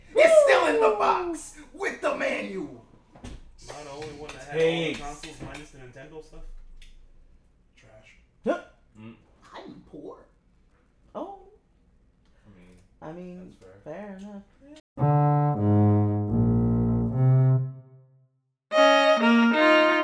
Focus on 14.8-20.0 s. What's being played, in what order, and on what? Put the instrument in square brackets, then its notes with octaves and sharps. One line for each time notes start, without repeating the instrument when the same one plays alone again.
[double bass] D3
G#2
A#1
C3
[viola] C#4 D#5
A#3 A#4
D#4 F4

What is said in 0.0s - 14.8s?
It's still in the box with the manual. Am I the only one that had Thanks. all the consoles minus the Nintendo stuff? trash. huh mm. I'm poor. Oh, I mean, I mean, That's fair enough.